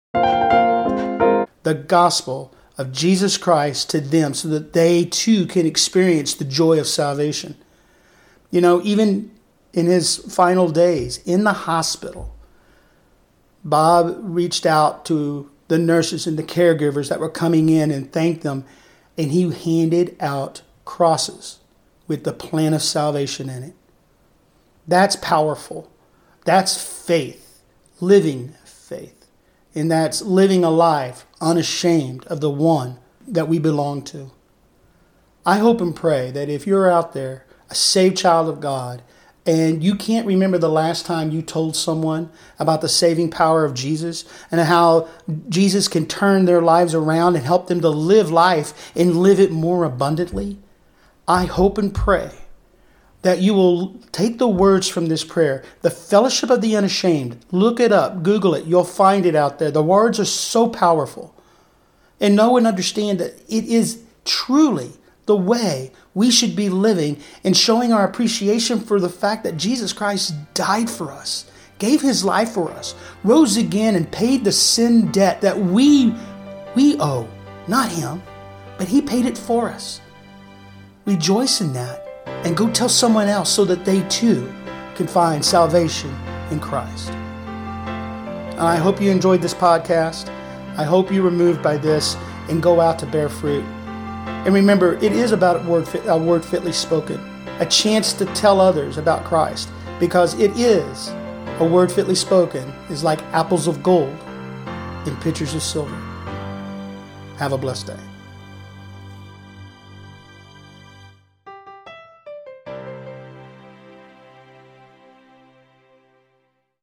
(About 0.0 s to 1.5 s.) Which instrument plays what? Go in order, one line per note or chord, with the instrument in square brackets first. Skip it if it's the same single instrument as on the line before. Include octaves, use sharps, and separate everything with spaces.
[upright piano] A#3 F4 C5 [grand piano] F5
[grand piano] G5
F5
G5
[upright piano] A#3 F4 C5 [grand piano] F5
[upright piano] G#3 C4 F4 C5
[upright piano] G#3 C4 F4 C5 [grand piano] A#4